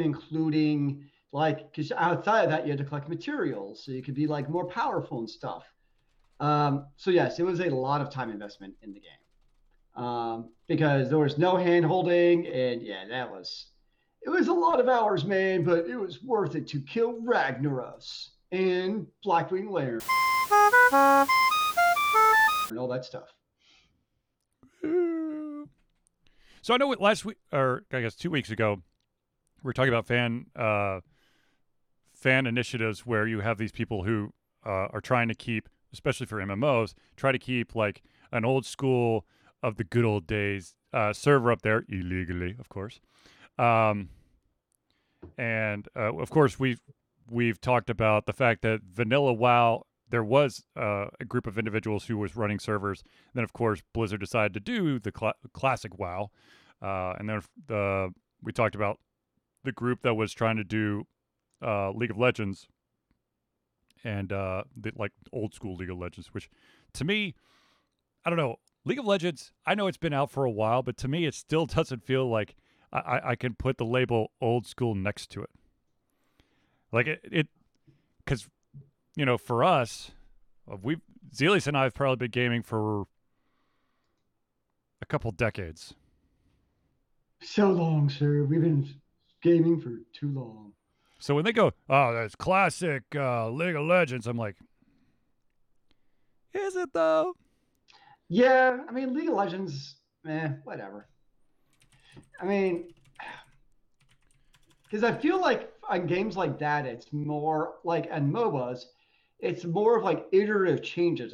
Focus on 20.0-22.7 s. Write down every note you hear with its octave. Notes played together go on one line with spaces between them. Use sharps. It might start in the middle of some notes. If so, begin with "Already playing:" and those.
C6
G#4
B4
C#4
C6
D#6
F5
D6
A4
A5
D#6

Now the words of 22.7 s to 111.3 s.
and all that stuff. So I know what last week, or I guess two weeks ago, we were talking about fan uh, fan initiatives where you have these people who uh, are trying to keep, especially for MMOs, try to keep like an old school of the good old days uh, server up there illegally, of course. Um, and uh, of course, we've we've talked about the fact that vanilla WoW there was uh, a group of individuals who was running servers. then, of course, Blizzard decided to do the cl- classic WoW, uh, and then the we talked about the group that was trying to do uh, League of Legends and uh, the, like old school League of Legends, which to me, I don't know. League of Legends, I know it's been out for a while, but to me, it still doesn't feel like I, I can put the label old school next to it. Like it, it, because you know, for us, uh, we Zelius and I have probably been gaming for a couple decades. So long, sir. We've been gaming for too long. So when they go, oh, that's classic uh, League of Legends, I'm like, is it though? Yeah, I mean, League of Legends, eh, whatever. I mean, because I feel like on games like that, it's more like on MOBAs, it's more of like iterative changes.